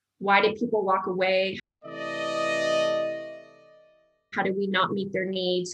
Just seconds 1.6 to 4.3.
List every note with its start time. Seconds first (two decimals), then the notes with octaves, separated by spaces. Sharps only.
1.84 C3 E3 A3 D5 D#5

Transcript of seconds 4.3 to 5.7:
How did we not meet their needs?